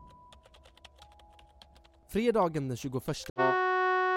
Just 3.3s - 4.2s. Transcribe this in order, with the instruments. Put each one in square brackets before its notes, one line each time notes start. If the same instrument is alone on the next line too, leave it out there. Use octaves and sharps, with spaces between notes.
[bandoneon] C3 F#4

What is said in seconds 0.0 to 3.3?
Fredagen den 21